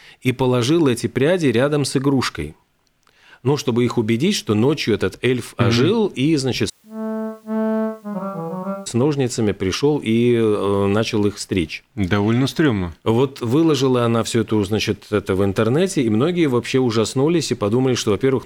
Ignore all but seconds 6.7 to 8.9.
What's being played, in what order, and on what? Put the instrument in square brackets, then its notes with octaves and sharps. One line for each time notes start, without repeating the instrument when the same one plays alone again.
[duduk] A3
A3
G#3
F#3
G3
E3
F#3
G3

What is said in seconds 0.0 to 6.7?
и положила эти пряди рядом с игрушкой– ну, чтобы их убедить, что ночью этот эльф ожил mm-hmm. и, значит,